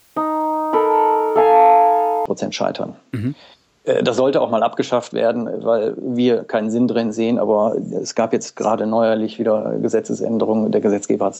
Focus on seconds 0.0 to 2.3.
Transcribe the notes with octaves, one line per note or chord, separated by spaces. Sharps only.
D#4
A4 A#4 B5
A4 F5 G#5